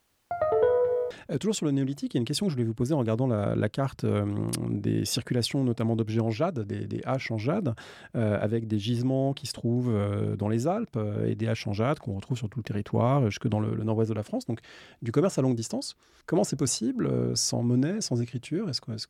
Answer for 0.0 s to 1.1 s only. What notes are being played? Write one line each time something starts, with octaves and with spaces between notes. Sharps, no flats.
F5
D#5
A4
B4